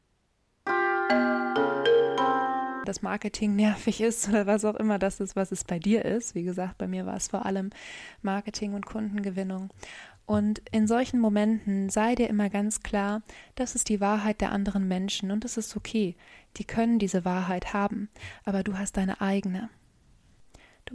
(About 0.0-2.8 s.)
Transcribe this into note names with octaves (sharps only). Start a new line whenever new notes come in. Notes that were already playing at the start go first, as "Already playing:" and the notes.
F4 G4
B3 D#5
C#3 A4
A#4
C4 B5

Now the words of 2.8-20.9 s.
dass Marketing nervig ist oder was auch immer das ist, was es bei dir ist. Wie gesagt, bei mir war es vor allem Marketing und Kundengewinnung. Und in solchen Momenten sei dir immer ganz klar, das ist die Wahrheit der anderen Menschen und es ist okay. Die können diese Wahrheit haben, aber du hast deine eigene. Du